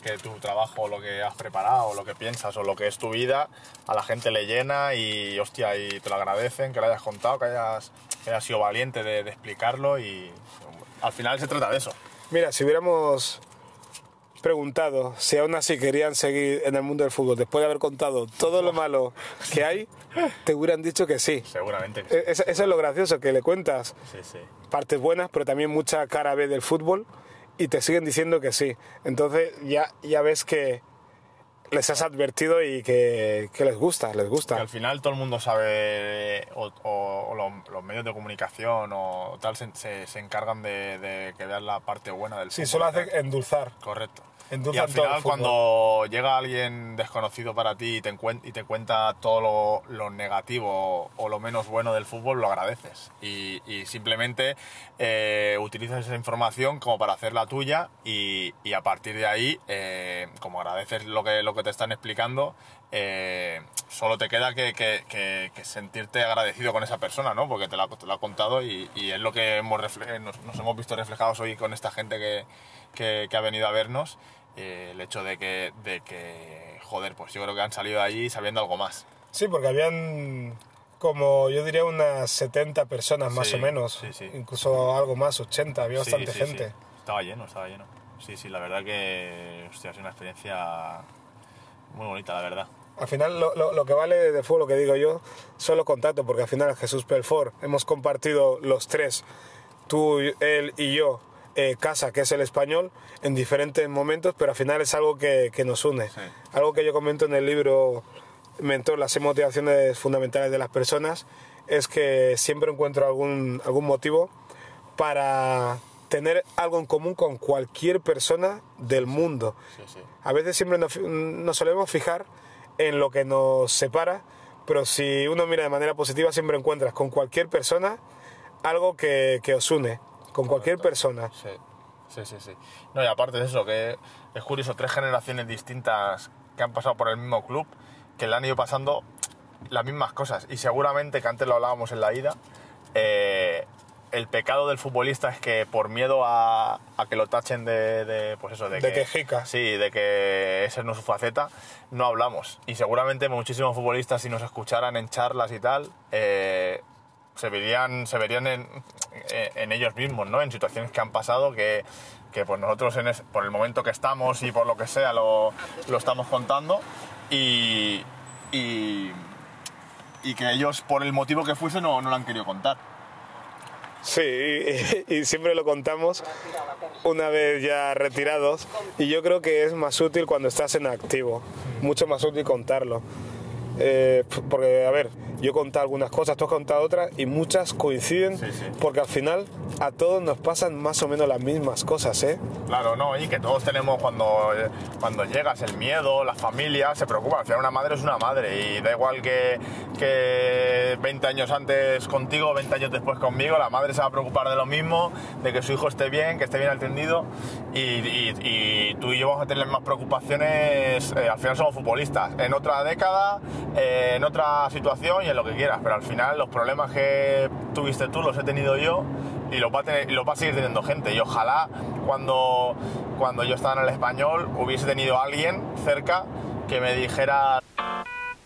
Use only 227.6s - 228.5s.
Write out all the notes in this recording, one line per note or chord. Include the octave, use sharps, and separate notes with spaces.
F#3 A#3 A4 C5 D5
B4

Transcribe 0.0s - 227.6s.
que tu trabajo, lo que has preparado, lo que piensas o lo que es tu vida, a la gente le llena y, hostia, y te lo agradecen, que lo hayas contado, que hayas, que hayas sido valiente de, de explicarlo y al final se trata de eso. Mira, si hubiéramos preguntado si aún así querían seguir en el mundo del fútbol después de haber contado todo lo malo que hay, te hubieran dicho que sí. Seguramente que sí. E- Eso, eso es lo gracioso, que le cuentas Sí, sí. partes buenas, pero también mucha cara B del fútbol y te siguen diciendo que sí. Entonces ya, ya ves que les has advertido y que, que les gusta, les Que gusta. al final todo el mundo sabe, o, o- o los, los medios de comunicación o tal, se, se- se encargan de, de que veas la parte buena del Sí, fútbol. solo hace endulzar. Correcto. Endulzan y al final cuando llega alguien desconocido para ti y te, y te cuenta todo lo, lo negativo o lo menos bueno del fútbol, lo agradeces. Y, y simplemente eh, utilizas esa información como para hacer la tuya y, y a partir de ahí, eh, como agradeces lo que, lo que te están explicando, eh, solo te queda que, que- que- que sentirte agradecido con esa persona, ¿no? Porque te lo, ha- te lo ha contado y, y es lo que hemos refle- nos, nos hemos visto reflejados hoy con esta gente que, que- que ha venido a vernos. eh, el hecho de que, de que, joder, pues yo creo que han salido de allí sabiendo algo más. Sí, porque habían como yo diría unas 70 personas más Sí, o menos, sí, sí. incluso algo más, 80, había bastante gente. Estaba lleno, estaba lleno. Sí, sí, la verdad que, hostia, ha sido una experiencia muy bonita, la verdad. Al final lo, lo- lo que vale de fútbol, lo que digo yo, son los contactos, porque al final Jesús Pelfort hemos compartido los tres, tú, él y yo, eh, casa, que es el español, en diferentes momentos, pero al final es algo que, que nos une. Sí. Algo que yo comento en el libro Mentor, las seis motivaciones fundamentales de las personas, es que siempre encuentro algún, algún motivo para tener algo en común con cualquier persona del mundo. Sí, sí. A veces siempre nos, nos solemos fijar en lo que nos separa, pero si uno mira de manera positiva siempre encuentras con cualquier persona algo que, que os une, con cualquier persona. Sí, sí, sí, sí. No, y aparte de eso, que es curioso, tres generaciones distintas que han pasado por el mismo club, que le han ido pasando las mismas cosas. Y seguramente, que antes lo hablábamos en la ida, eh, el pecado del futbolista es que por miedo a, a que lo tachen de, de, pues eso, de, De quejica. Sí, de que esa no es su faceta, no hablamos. Y seguramente muchísimos futbolistas, si nos escucharan en charlas y tal, eh, se verían, se verían en, en ellos mismos, ¿no? En situaciones que han pasado que, que pues nosotros en es- por el momento que estamos y por lo que sea lo, lo estamos contando y, y, y que ellos, por el motivo que fuese, no, no lo han querido contar. Sí, y, siempre lo contamos una vez ya retirados y yo creo que es más útil cuando estás en activo, mucho más útil contarlo. Eh, porque, a ver, yo he contado algunas cosas, tú has contado otras y muchas coinciden Sí, sí. porque al final a todos nos pasan más o menos las mismas cosas, ¿eh? Claro, no, y que todos tenemos cuando, eh, cuando llegas el miedo, la familia se preocupa. Al final una madre es una madre y da igual que, que 20 años antes contigo, 20 años después conmigo, la madre se va a preocupar de lo mismo, de que su hijo esté bien, que esté bien atendido y, y- y tú y yo vamos a tener más preocupaciones, eh, al final somos futbolistas, en otra década, eh, en otra situación y lo que quieras, pero al final los problemas que tuviste tú los he tenido yo y los va a, tener- los va a seguir teniendo gente. Y ojalá cuando, cuando yo estaba en el español hubiese tenido alguien cerca que me dijera